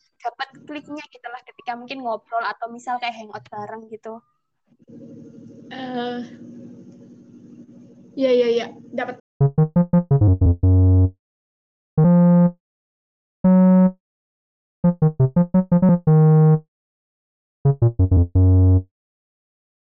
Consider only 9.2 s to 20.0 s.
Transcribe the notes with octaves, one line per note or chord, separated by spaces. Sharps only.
C#3
D#3
F3
F3
C#3
G#2
F#2
F#2
F2
F#2
D#3
F3
F#3
F3
D#3
C3
F3
F#3
F3
F#3
F3
D#3
C#3
A#2
F#2
F#2
F2
F#2